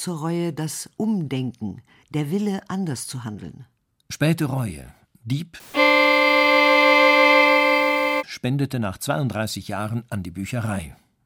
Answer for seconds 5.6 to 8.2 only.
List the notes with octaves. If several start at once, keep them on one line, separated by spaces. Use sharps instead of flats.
D4 C5